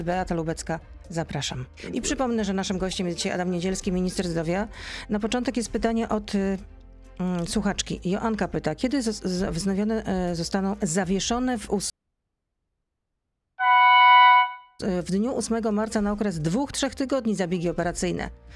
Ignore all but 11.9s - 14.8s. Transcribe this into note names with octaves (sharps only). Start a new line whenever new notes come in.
F#5 B5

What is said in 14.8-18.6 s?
w dniu 8 marca na okres dwóch, trzech tygodni zabiegi operacyjne?